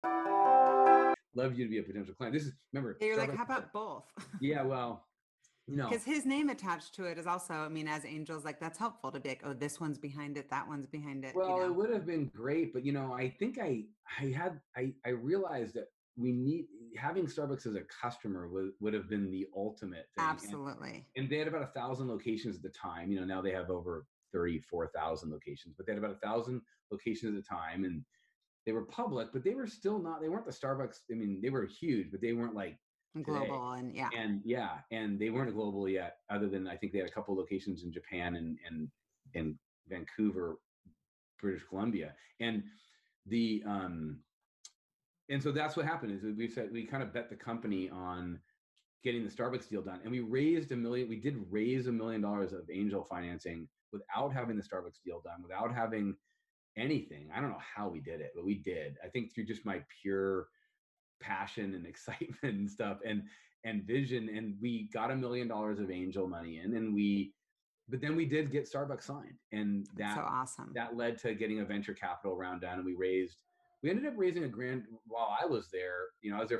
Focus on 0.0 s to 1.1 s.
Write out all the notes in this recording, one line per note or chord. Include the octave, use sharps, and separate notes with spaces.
E4 D5 F#5
G3
C4
G3
E4 E5 G5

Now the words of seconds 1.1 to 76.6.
love you to be a potential client. This is remember you're like how about both? Yeah well no. Because his name attached to it is also i mean as angels like that's helpful to be like oh this one's behind it that one's behind it well you know? it would have been great but you know i think i i had i i realized that we need having starbucks as a customer would, would have been the ultimate thing. absolutely. and, and they had about a thousand locations at the time you know now they have over 34,000 locations but they had about a thousand locations at the time and they were public but they were still not they weren't the starbucks i mean they were huge but they weren't like global and yeah. And yeah and they weren't global yet other than i think they had a couple locations in japan and and in vancouver british columbia. And the um and so that's what happened is we said we kind of bet the company on getting the starbucks deal done. And we raised a million we did raise a million dollars of angel financing without having the starbucks deal done without having anything. I don't know how we did it but we did. I think through just my pure passion and excitement and stuff and and vision. And we got a million dollars of angel money in and we but then we did get starbucks signed. And that so awesome. that led to getting a venture capital round down and we raised we ended up raising a grand while i was there you know i was there